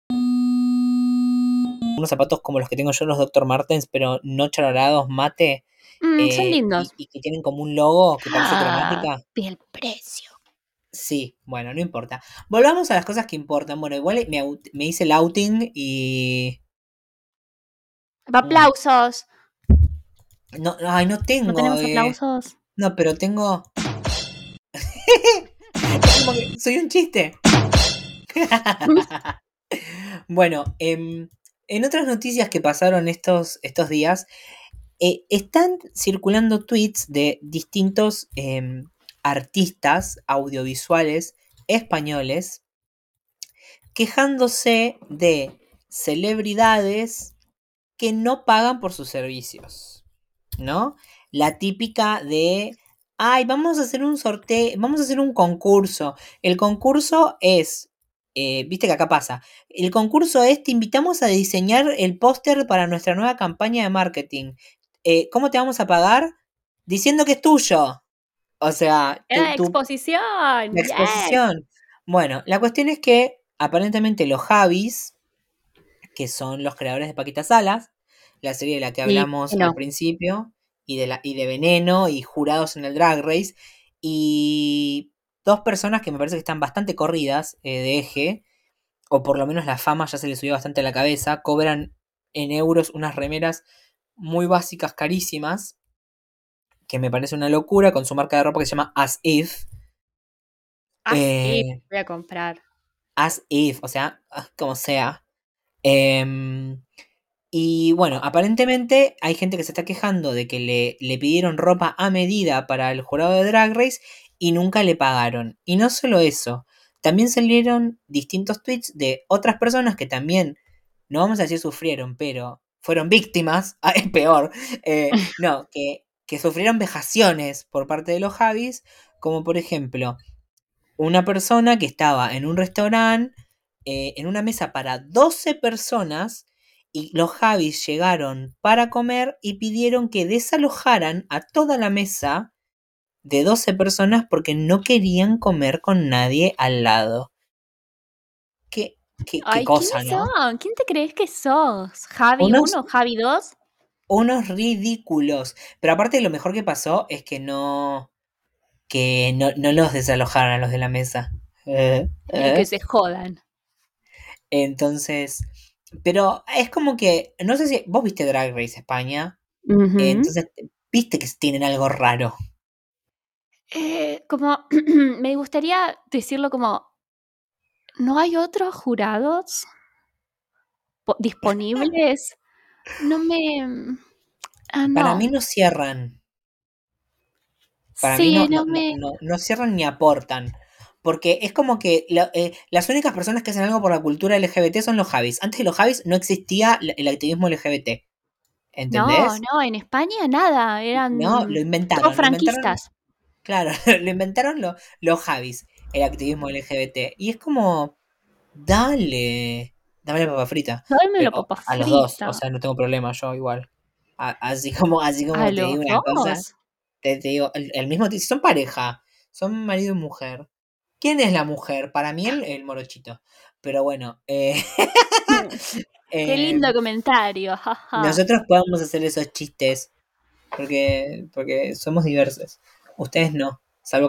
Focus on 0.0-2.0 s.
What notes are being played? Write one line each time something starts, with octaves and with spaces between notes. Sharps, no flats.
B3
A#3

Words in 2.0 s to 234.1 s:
unos zapatos como los que tengo yo, los Dr. Martens, pero no charados, mate. Mm, son eh, lindos. Y, y que tienen como un logo que parece Ah, cromática. vi el precio. Sí, bueno, no importa. Volvamos a las cosas que importan. Bueno, igual me, me hice el outing y. Aplausos. No, ay, no tengo. ¿No tenemos eh, aplausos? No, pero tengo. Es como que soy un chiste. bueno, em, en otras noticias que pasaron estos, estos días, eh, están circulando tweets de distintos em, artistas audiovisuales españoles quejándose de celebridades que no pagan por sus servicios, ¿no? La típica de, ay, vamos a hacer un sorteo, vamos a hacer un concurso. El concurso es, eh, viste que acá pasa, el concurso es, te invitamos a diseñar el póster para nuestra nueva campaña de marketing. Eh, ¿Cómo te vamos a pagar? Diciendo que es tuyo. O sea, Era exposición. la yes. exposición. Bueno, la cuestión es que aparentemente los Javis, que son los creadores de Paquita Salas, la serie de la que hablamos al principio, y de, la, y de Veneno, y jurados en el Drag Race, y dos personas que me parece que están bastante corridas eh, de eje, o por lo menos la fama ya se les subió bastante a la cabeza, cobran en euros unas remeras muy básicas, carísimas, que me parece una locura, con su marca de ropa que se llama As If. Así Eh, voy a comprar. as if, o sea, ah, como sea. Em, y bueno, aparentemente hay gente que se está quejando de que le, le pidieron ropa a medida para el jurado de Drag Race y nunca le pagaron. Y no solo eso, también salieron distintos tweets de otras personas que también, no vamos a decir sufrieron, pero fueron víctimas, ah, es peor, eh, no, que, que sufrieron vejaciones por parte de los Javis, como por ejemplo, una persona que estaba en un restaurante, eh, en una mesa para 12 personas, y los Javis llegaron para comer y pidieron que desalojaran a toda la mesa de 12 personas porque no querían comer con nadie al lado. Qué, qué, cosa, ¿quiénes ¿no? son? ¿Quién te crees que sos? ¿Javi Unos- 1? ¿Javi 2? Unos ridículos. Pero aparte lo mejor que pasó es que no. que no, no los desalojaron a los de la mesa. Eh, eh. Que se jodan. Entonces, pero es como que, no sé si vos viste Drag Race España, eh, entonces viste que tienen algo raro. Eh, como me gustaría decirlo como ¿no hay otros jurados po- disponibles? No me ah, no. Para mí no cierran, para sí, mí no, no no, me cierran ni aportan. Porque es como que la- eh, las únicas personas que hacen algo por la cultura LGBT son los Javis. Antes de los Javis no existía el activismo LGBT. ¿Entendés? No, no, en España nada, eran No, lo inventaron. todos inventaron- franquistas. Claro, lo inventaron lo- los Javis, el activismo LGBT. Y es como, dale, dame la papa frita. Dame la papa a los dos, frita. o sea, no tengo problema, yo igual. A- así como, así como te digo una cosa, dos. te, te digo, el, el mismo, son pareja, son marido y mujer. ¿Quién es la mujer? Para mí el, el morochito. Pero bueno, eh, Qué eh, lindo comentario, nosotros podemos hacer esos chistes porque, porque somos diversos. Ustedes no, salvo